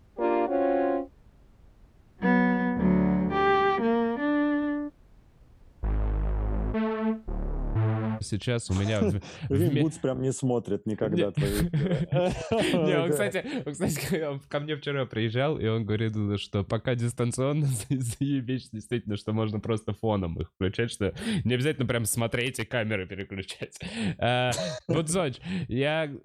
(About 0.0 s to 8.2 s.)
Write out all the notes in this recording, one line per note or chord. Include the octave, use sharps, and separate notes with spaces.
A#3 D4 F4 G4 D5
C4 C#4 F4 F#4 C#5
F#3 B3
D2 F#3
G4
A#3
D4
G#1
A3
D1
A2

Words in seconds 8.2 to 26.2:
сейчас у меня... в- Прикинь, вме- Бутс прям не смотрит никогда Не. твои эфиры. Не, он, кстати, ко мне вчера приезжал, и он говорит, что пока дистанционно за- заебись, действительно, что можно просто фоном их включать, что не обязательно прям смотреть и камеры переключать. А, Вот, Зонч, я,